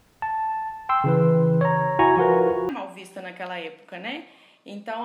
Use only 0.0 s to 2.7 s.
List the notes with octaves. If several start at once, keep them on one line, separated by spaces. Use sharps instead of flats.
A5
G5 C6 E6
C#3 E3 B4
C#5 A#5
E4 F#4 G#5 A#5 C#6
F3 F4 F#4 A#4 B4